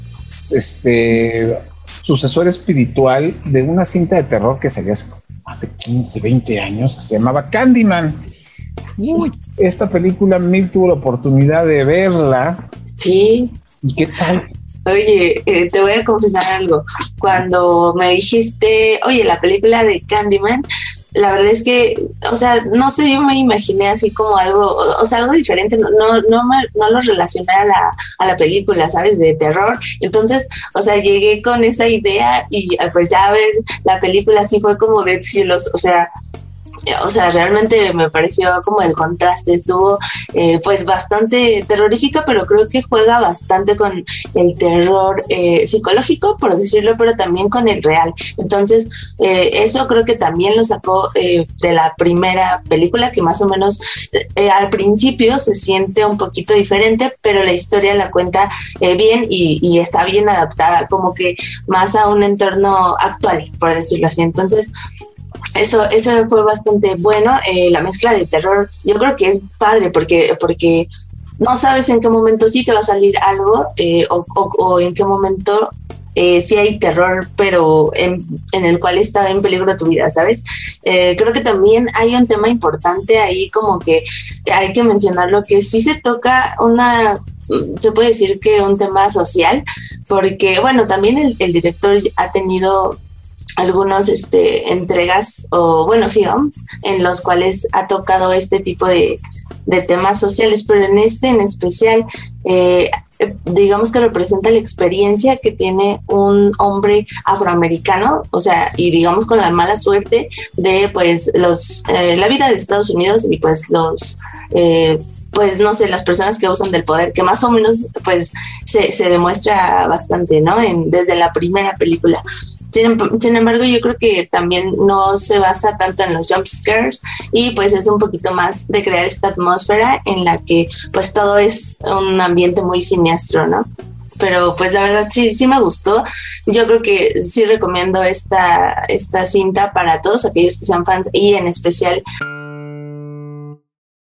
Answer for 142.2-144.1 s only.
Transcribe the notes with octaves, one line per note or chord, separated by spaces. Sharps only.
D3 F6